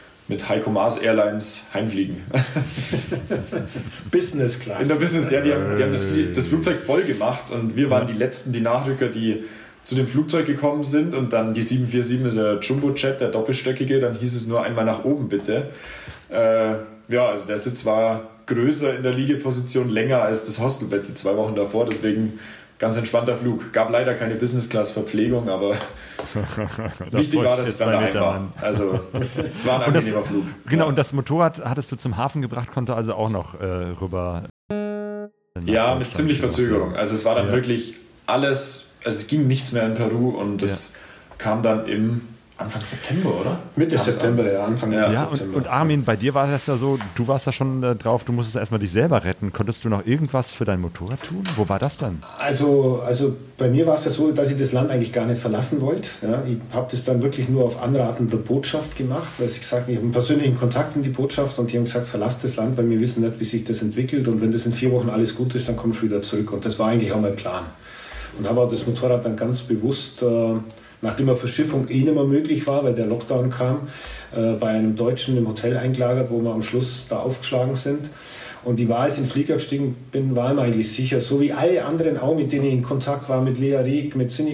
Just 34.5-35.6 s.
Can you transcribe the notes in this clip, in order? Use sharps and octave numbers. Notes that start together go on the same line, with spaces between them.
G#3